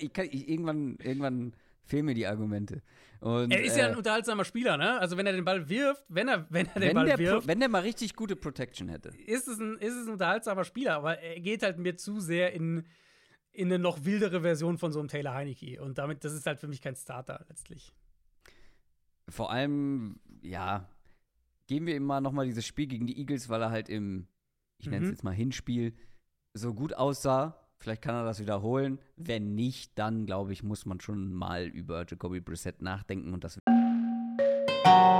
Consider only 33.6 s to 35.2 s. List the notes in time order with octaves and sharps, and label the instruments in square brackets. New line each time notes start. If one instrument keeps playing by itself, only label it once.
[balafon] A#3
C#5
[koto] C5
[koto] A#2 F#3 G4 [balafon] F#5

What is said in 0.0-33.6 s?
Ich kann, ich, irgendwann, irgendwann fehlen mir die Argumente. Und, Er ist ja ein äh, unterhaltsamer Spieler, ne? Also wenn er den Ball wirft, wenn er, wenn er den wenn, Ball der, wirft, wenn der mal richtig gute Protection hätte. ist es, ein, ist es ein unterhaltsamer Spieler, aber er geht halt mir zu sehr in, in eine noch wildere Version von so einem Taylor Heineke. Und damit, das ist halt für mich kein Starter letztlich. Vor allem, ja, geben wir ihm mal nochmal dieses Spiel gegen die Eagles, weil er halt im, ich nenne es Mhm. jetzt mal Hinspiel, so gut aussah. Vielleicht kann er das wiederholen. Wenn nicht, dann glaube ich, muss man schon mal über Jacoby Brissett nachdenken und das